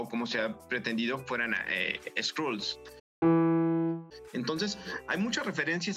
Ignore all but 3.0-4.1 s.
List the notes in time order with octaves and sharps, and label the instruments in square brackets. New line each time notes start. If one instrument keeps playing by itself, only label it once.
[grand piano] E3